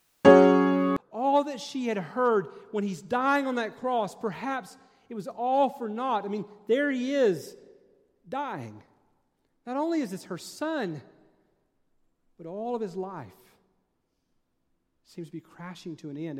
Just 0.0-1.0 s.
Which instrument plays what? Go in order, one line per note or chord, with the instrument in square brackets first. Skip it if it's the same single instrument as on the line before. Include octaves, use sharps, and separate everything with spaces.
[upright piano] F#3 C#4 F#4 [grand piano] G#4 C#5